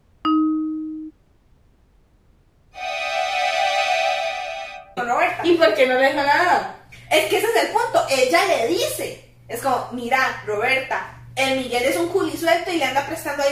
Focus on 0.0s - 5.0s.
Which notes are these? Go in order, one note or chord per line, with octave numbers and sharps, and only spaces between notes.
D#4
D5 E5 F#5 G5 D#6